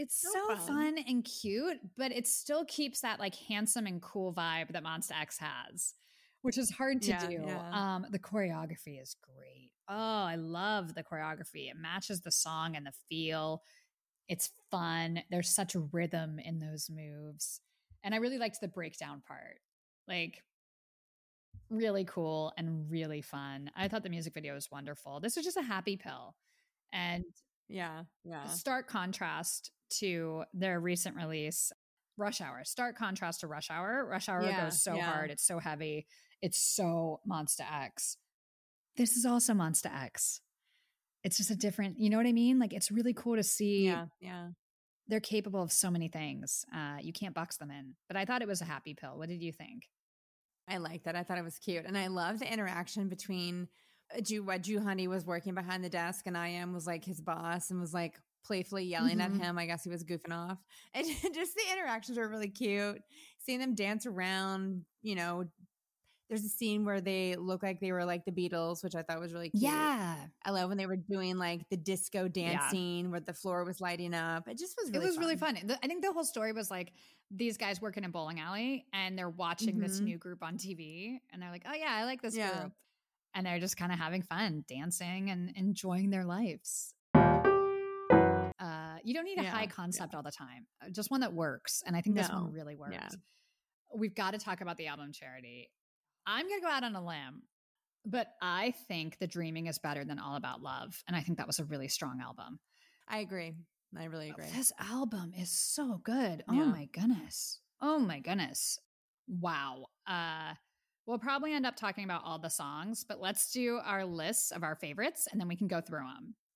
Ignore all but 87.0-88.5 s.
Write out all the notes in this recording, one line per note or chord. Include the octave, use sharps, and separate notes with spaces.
D#2 A#2 G3
G4
F#2 E3 B4